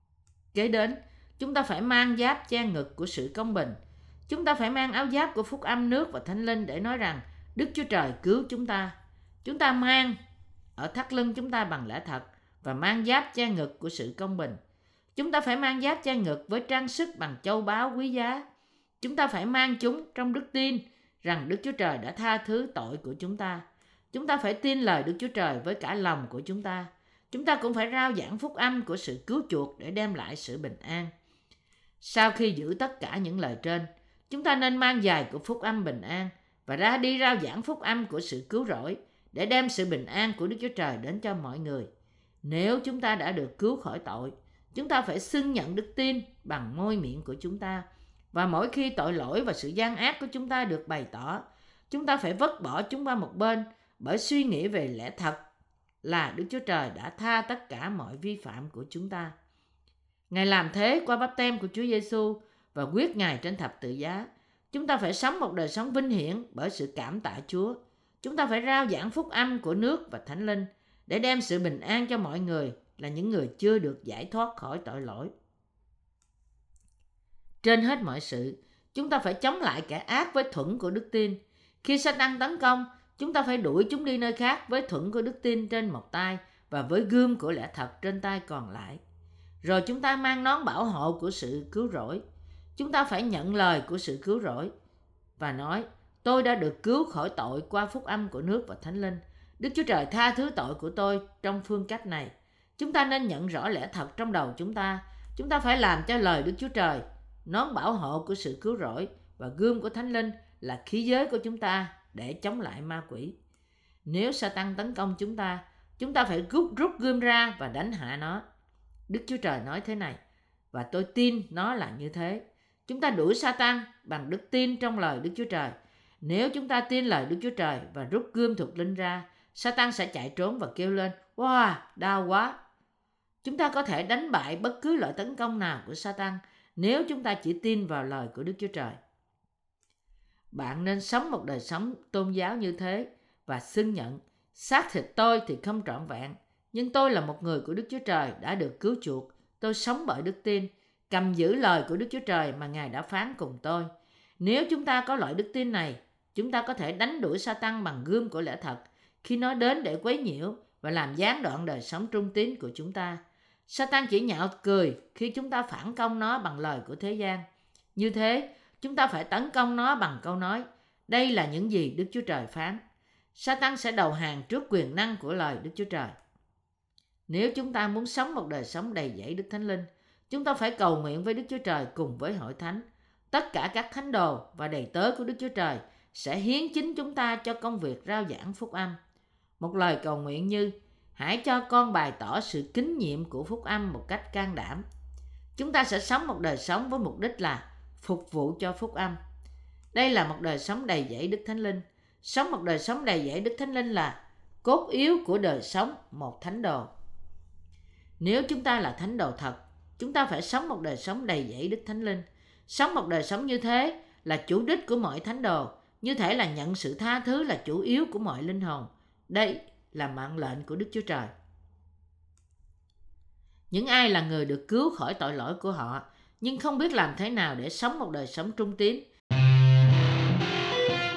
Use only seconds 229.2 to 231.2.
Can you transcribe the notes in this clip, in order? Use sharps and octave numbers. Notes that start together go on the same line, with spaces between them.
C3
C3 E3
F4 G4
B4
F4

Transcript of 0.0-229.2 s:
Kế đến, chúng ta phải mang giáp che ngực của sự công bình. Chúng ta phải mang áo giáp của phúc âm nước và thánh linh để nói rằng, Đức Chúa Trời cứu chúng ta. Chúng ta mang ở thắt lưng chúng ta bằng lẽ thật và mang giáp che ngực của sự công bình. Chúng ta phải mang giáp che ngực với trang sức bằng châu báu quý giá. Chúng ta phải mang chúng trong đức tin rằng Đức Chúa Trời đã tha thứ tội của chúng ta. Chúng ta phải tin lời Đức Chúa Trời với cả lòng của chúng ta. Chúng ta cũng phải rao giảng phúc âm của sự cứu chuộc để đem lại sự bình an. Sau khi giữ tất cả những lời trên, chúng ta nên mang giày của phúc âm bình an và ra đi rao giảng phúc âm của sự cứu rỗi để đem sự bình an của Đức Chúa Trời đến cho mọi người. Nếu chúng ta đã được cứu khỏi tội, chúng ta phải xưng nhận đức tin bằng môi miệng của chúng ta. Và mỗi khi tội lỗi và sự gian ác của chúng ta được bày tỏ, chúng ta phải vứt bỏ chúng qua một bên bởi suy nghĩ về lẽ thật là Đức Chúa Trời đã tha tất cả mọi vi phạm của chúng ta. Ngài làm thế qua bắp tem của Chúa Giêsu và quyết Ngài trên thập tự giá. Chúng ta phải sống một đời sống vinh hiển bởi sự cảm tạ Chúa. Chúng ta phải rao giảng phúc âm của nước và thánh linh để đem sự bình an cho mọi người là những người chưa được giải thoát khỏi tội lỗi. Trên hết mọi sự, chúng ta phải chống lại kẻ ác với thuẫn của đức tin. Khi Satan tấn công, chúng ta phải đuổi chúng đi nơi khác với thuẫn của đức tin trên một tay và với gươm của lẽ thật trên tay còn lại. Rồi chúng ta mang nón bảo hộ của sự cứu rỗi. Chúng ta phải nhận lời của sự cứu rỗi và nói, tôi đã được cứu khỏi tội qua phúc âm của nước và thánh linh. Đức Chúa Trời tha thứ tội của tôi trong phương cách này. Chúng ta nên nhận rõ lẽ thật trong đầu chúng ta. Chúng ta phải làm cho lời Đức Chúa Trời, nón bảo hộ của sự cứu rỗi và gươm của Thánh Linh là khí giới của chúng ta để chống lại ma quỷ. Nếu Satan tấn công chúng ta, chúng ta phải rút rút gươm ra và đánh hạ nó. Đức Chúa Trời nói thế này, và tôi tin nó là như thế. Chúng ta đuổi Satan bằng đức tin trong lời Đức Chúa Trời. Nếu chúng ta tin lời Đức Chúa Trời và rút gươm thuộc linh ra, Satan sẽ chạy trốn và kêu lên, Wow, đau quá, Chúng ta có thể đánh bại bất cứ loại tấn công nào của Satan nếu chúng ta chỉ tin vào lời của Đức Chúa Trời. Bạn nên sống một đời sống tôn giáo như thế và xưng nhận xác thịt tôi thì không trọn vẹn, nhưng tôi là một người của Đức Chúa Trời đã được cứu chuộc. Tôi sống bởi đức tin, cầm giữ lời của Đức Chúa Trời mà Ngài đã phán cùng tôi. Nếu chúng ta có loại đức tin này, chúng ta có thể đánh đuổi Satan bằng gươm của lẽ thật khi nó đến để quấy nhiễu và làm gián đoạn đời sống trung tín của chúng ta. Satan chỉ nhạo cười khi chúng ta phản công nó bằng lời của thế gian. Như thế, chúng ta phải tấn công nó bằng câu nói, đây là những gì Đức Chúa Trời phán. Satan sẽ đầu hàng trước quyền năng của lời Đức Chúa Trời. Nếu chúng ta muốn sống một đời sống đầy dẫy Đức Thánh Linh, chúng ta phải cầu nguyện với Đức Chúa Trời cùng với hội thánh. Tất cả các thánh đồ và đầy tớ của Đức Chúa Trời sẽ hiến chính chúng ta cho công việc rao giảng phúc âm. Một lời cầu nguyện như hãy cho con bày tỏ sự kính nhiệm của phúc âm một cách can đảm chúng ta sẽ sống một đời sống với mục đích là phục vụ cho phúc âm đây là một đời sống đầy dẫy đức thánh linh sống một đời sống đầy dẫy đức thánh linh là cốt yếu của đời sống một thánh đồ nếu chúng ta là thánh đồ thật chúng ta phải sống một đời sống đầy dẫy đức thánh linh sống một đời sống như thế là chủ đích của mọi thánh đồ như thể là nhận sự tha thứ là chủ yếu của mọi linh hồn đây là mạng lệnh của Đức Chúa Trời. Những ai là người được cứu khỏi tội lỗi của họ, nhưng không biết làm thế nào để sống một đời sống trung tín,